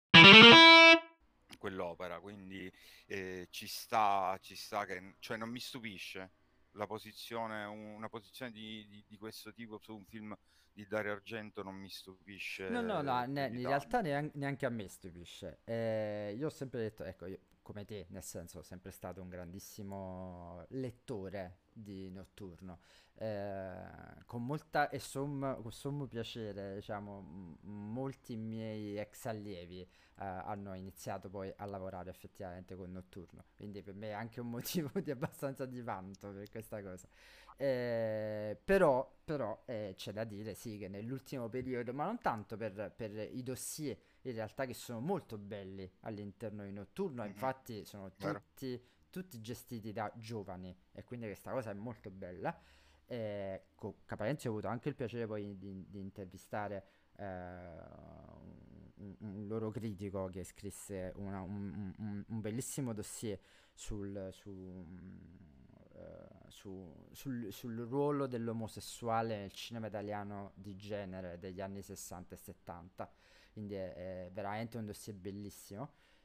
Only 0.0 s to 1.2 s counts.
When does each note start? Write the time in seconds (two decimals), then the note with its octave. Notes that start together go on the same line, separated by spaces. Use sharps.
0.15 E3
0.24 G3
0.33 A3
0.42 A#3
0.52 E4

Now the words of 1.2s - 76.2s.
quell'opera, quindi eh, ci sta, ci sta che, cioè non mi stupisce la posizione, una posizione di, di- di questo tipo su un film di Dario Argento non mi No, no, no, stupisce più ne- in realtà nean- neanche a me stupisce. Eh, io ho sempre detto, ecco, io, come te, nel senso, sono sempre stato un grandissimo lettore di Notturno, eh, con molta e sommo, con sommo piacere, diciamo, m- molti miei ex allievi, eh, hanno iniziato poi a lavorare effettivamente con Notturno, quindi per me è anche un motivo di abbastanza di vanto per questa cosa. Eh, però, però eh, c'è da dire sì che nell'ultimo periodo, ma non tanto per, per i dossier in realtà che sono molto belli all'interno di Notturno, Mhm, infatti sono tutti, tutti gestiti da giovani e quindi questa cosa è molto bella. Eh, con Caparenzi ho avuto anche il piacere poi di, di intervistare eh, un, un loro critico che scrisse una- un, un- bellissimo dossier sul, su, eh, su- sul- sul ruolo dell'omosessuale nel cinema italiano di genere degli anni 60 e 70. Quindi è, è veramente un dossier bellissimo.